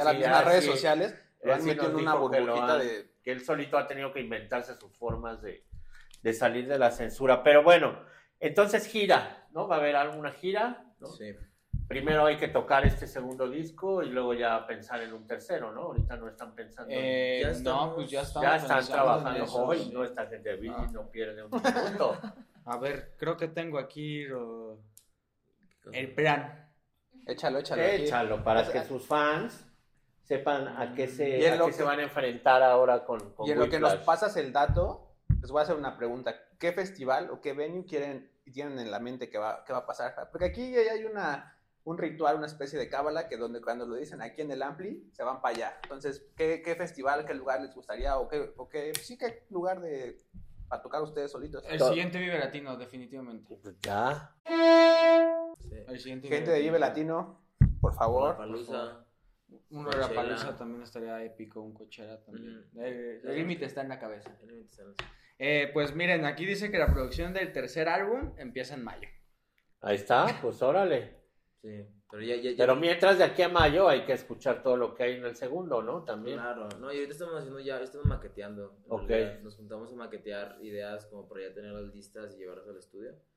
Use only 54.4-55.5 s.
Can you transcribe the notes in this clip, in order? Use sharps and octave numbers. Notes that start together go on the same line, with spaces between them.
E4